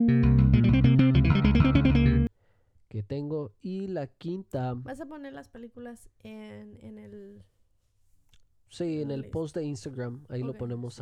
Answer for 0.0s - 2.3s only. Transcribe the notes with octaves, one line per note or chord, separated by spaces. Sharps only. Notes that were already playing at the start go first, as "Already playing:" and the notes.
Already playing: A#3
C3
C2
C2
A#2 G#3
G3
C2
C4
C3 A#3
C3 C4
C#2 F3
E3
C#2
G3
C#2 G#3
A#3
C#2 C4
C#2 C#4
C4
C#2
A#3
C3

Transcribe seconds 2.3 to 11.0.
que tengo. Y la quinta, Vas a poner las películas en, en el... sí, en el post de Instagram, ahí lo ponemos sí.